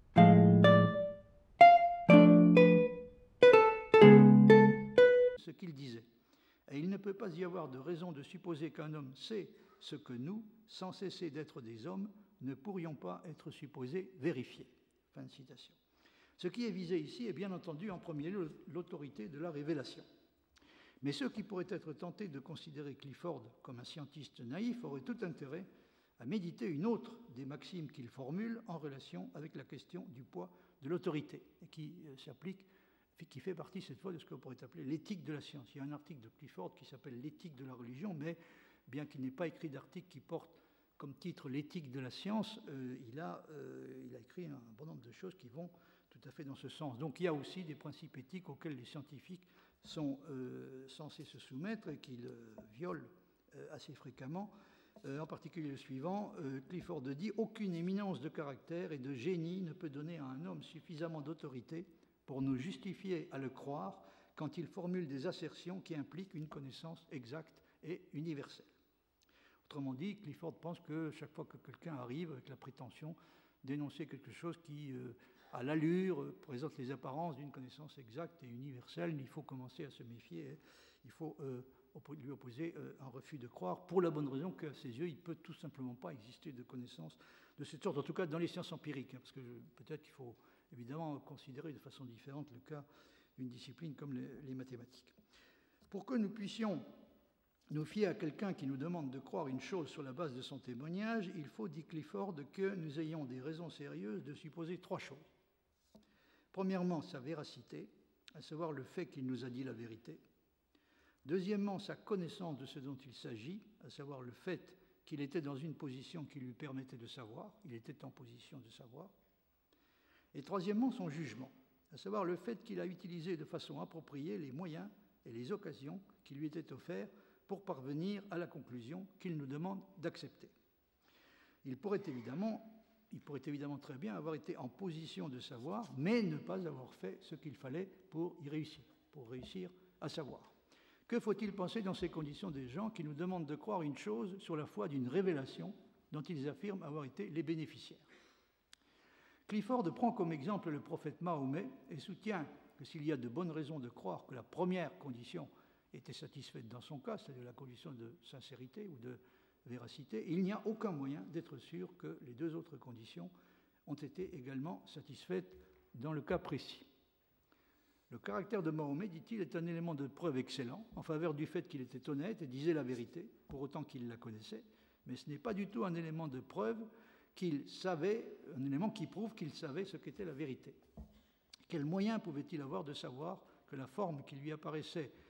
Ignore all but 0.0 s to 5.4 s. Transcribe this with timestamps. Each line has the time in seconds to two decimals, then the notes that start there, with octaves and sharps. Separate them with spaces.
0.16 A2 F3 G#3 F5
0.64 D5
1.61 F5
2.09 F3 A3 D4 D5
2.57 B4
3.43 B4
3.53 A4
3.94 A4
4.01 C#3 G#3 B3 G#4
4.50 A4
4.98 B4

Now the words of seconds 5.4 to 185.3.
ce qu'il disait. Et il ne peut pas y avoir de raison de supposer qu'un homme sait ce que nous, sans cesser d'être des hommes, ne pourrions pas être supposés vérifier. Fin citation. Ce qui est visé ici est bien entendu en premier lieu l'autorité de la révélation. Mais ceux qui pourraient être tentés de considérer Clifford comme un scientiste naïf auraient tout intérêt à méditer une autre des maximes qu'il formule en relation avec la question du poids de l'autorité, qui euh, s'applique, qui fait partie cette fois de ce qu'on pourrait appeler l'éthique de la science. Il y a un article de Clifford qui s'appelle L'éthique de la religion, mais bien qu'il n'ait pas écrit d'article qui porte comme titre l'éthique de la science, euh, euh, il a écrit un bon nombre de choses qui vont tout à fait dans ce sens. Donc il y a aussi des principes éthiques auxquels les scientifiques sont censés se soumettre et qu'ils violent assez fréquemment. Euh, en particulier le suivant, euh, Clifford dit Aucune éminence de caractère et de génie ne peut donner à un homme suffisamment d'autorité pour nous justifier à le croire quand il formule des assertions qui impliquent une connaissance exacte et universelle. Autrement dit, Clifford pense que chaque fois que quelqu'un arrive avec la prétention d'énoncer quelque chose qui, euh, à l'allure, présente les apparences d'une connaissance exacte et universelle, il faut commencer à se méfier. Il faut lui opposer euh, un refus de croire, pour la bonne raison qu'à ses yeux, il ne peut tout simplement pas exister de connaissances de cette sorte, en tout cas dans les sciences empiriques, hein, parce que peut-être qu'il faut évidemment considérer de façon différente le cas d'une discipline comme les, mathématiques. Pour que nous puissions nous fier à quelqu'un qui nous demande de croire une chose sur la base de son témoignage, il faut, dit Clifford, que nous ayons des raisons sérieuses de supposer trois choses. Premièrement, sa véracité, à savoir le fait qu'il nous a dit la vérité. Deuxièmement, sa connaissance de ce dont il s'agit, à savoir le fait qu'il était dans une position qui lui permettait de savoir, il était en position de savoir. Et troisièmement, son jugement, à savoir le fait qu'il a utilisé de façon appropriée les moyens et les occasions qui lui étaient offerts pour parvenir à la conclusion qu'il nous demande d'accepter. Il pourrait évidemment, il pourrait évidemment très bien avoir été en position de savoir, mais ne pas avoir fait ce qu'il fallait pour y réussir, pour réussir à savoir. Que faut-il penser dans ces conditions des gens qui nous demandent de croire une chose sur la foi d'une révélation dont ils affirment avoir été les bénéficiaires? Clifford prend comme exemple le prophète Mahomet et soutient que s'il y a de bonnes raisons de croire que la première condition était satisfaite dans son cas, c'est-à-dire la condition de sincérité ou de véracité, il n'y a aucun moyen d'être sûr que les deux autres conditions ont été également satisfaites dans le cas précis. Le caractère de Mahomet, dit-il, est un élément de preuve excellent en faveur du fait qu'il était honnête et disait la vérité, pour autant qu'il la connaissait, mais ce n'est pas du tout un élément de preuve qu'il savait, un élément qui prouve qu'il savait ce qu'était la vérité. Quel moyen pouvait-il avoir de savoir que la forme qui lui apparaissait